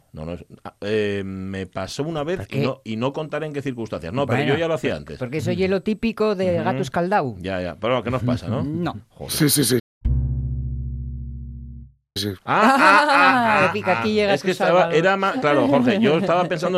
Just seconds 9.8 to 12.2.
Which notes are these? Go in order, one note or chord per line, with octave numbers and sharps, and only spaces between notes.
C2 A#2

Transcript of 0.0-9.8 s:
No, no, ah, eh, me pasó una vez y no, y no contaré en qué circunstancias. No, pero yo ya lo hacía antes. Porque eso es lo típico de gato escaldado. Ya, ya. Pero ¿qué nos pasa, no? No. Sí, sí, sí.